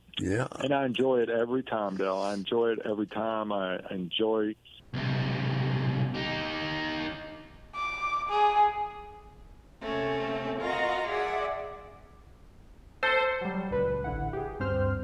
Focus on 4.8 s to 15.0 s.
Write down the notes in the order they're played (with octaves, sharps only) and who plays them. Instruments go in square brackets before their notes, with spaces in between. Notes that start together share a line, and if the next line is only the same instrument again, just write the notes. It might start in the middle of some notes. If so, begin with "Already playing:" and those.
[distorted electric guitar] B1 C3
D#4 G4
[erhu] D6
G#4
[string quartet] C3 A3 A#3 C4 C#4
F4 F#4 A#4 D#5 A#5
G#4 D5 E5 F#5
[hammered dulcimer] A4 [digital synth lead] C5
[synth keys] F#3 G3
C#2 A#2 B4
A1 D3 E4 F#5
G4 G#4
D2 G2 C4 C5 F6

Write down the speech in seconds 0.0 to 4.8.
Yeah. And I enjoy it every time, Del. I enjoy it every time. I enjoy